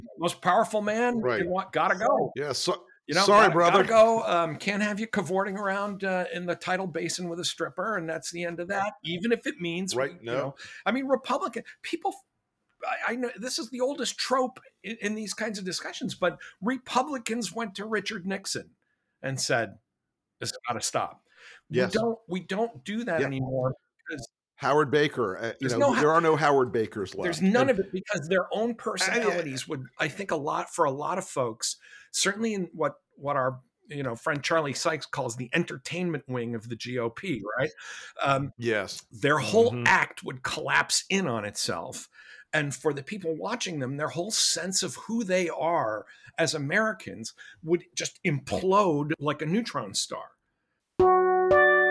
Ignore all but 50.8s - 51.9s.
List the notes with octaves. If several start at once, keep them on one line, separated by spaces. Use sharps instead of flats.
F#4
D5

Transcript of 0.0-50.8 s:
most powerful man, Right. gotta go. Yeah, so, You know, sorry, gotta, brother. Gotta go. Um, can't have you cavorting around uh, in the tidal basin with a stripper, and that's the end of that. Even if it means, Right, You no. know, I mean, Republican people. I, I know this is the oldest trope in, in these kinds of discussions, but Republicans went to Richard Nixon and said, "This got to stop." Yes. We don't. We don't do that Yeah. anymore because Howard Baker. Uh, you know, no there are no Howard Bakers left. there's none And- of it because their own personalities would, I think, a lot for a lot of folks, certainly in what what our you know friend Charlie Sykes calls the entertainment wing of the GOP, right? Um, Yes. their whole Mhm. act would collapse in on itself. And for the people watching them, their whole sense of who they are as Americans would just implode like a neutron star.